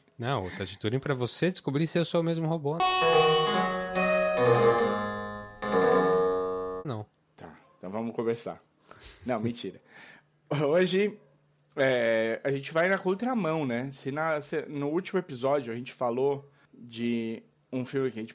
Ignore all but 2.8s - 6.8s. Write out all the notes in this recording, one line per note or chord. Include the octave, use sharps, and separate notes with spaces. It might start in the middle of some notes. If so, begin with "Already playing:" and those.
Already playing: F#4
E3
D#3
G#3
F#3
F#3 D#5
B2
A#2
G#2
A#2
G#2
G#2
F#2
E2
F#2